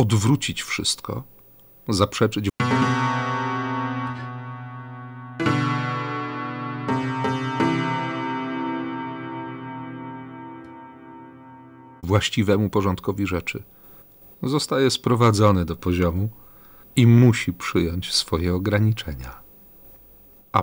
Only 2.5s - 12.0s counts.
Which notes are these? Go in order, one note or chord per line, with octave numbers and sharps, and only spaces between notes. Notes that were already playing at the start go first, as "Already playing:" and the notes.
B2
C3
B2
E3
B2 D3
C3
C3
C3 E3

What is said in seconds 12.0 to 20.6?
właściwemu porządkowi rzeczy zostaje sprowadzony do poziomu i musi przyjąć swoje ograniczenia. A